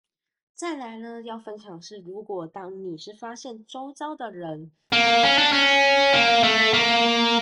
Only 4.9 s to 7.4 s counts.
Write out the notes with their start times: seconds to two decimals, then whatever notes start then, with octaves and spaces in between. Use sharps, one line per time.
4.92 A#3
5.23 C#4
5.38 D4
5.52 C#4
6.13 A#3
6.43 A3
6.74 A#3